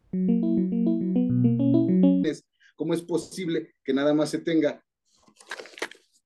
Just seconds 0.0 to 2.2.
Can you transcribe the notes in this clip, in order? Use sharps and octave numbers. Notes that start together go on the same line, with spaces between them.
F#3
A#3
E4
F#3
A#3
E4
F#3
B3
B2
A#3
C#4
E4
F#3
C#4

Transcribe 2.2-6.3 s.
es? ¿Cómo es posible que nada más se tenga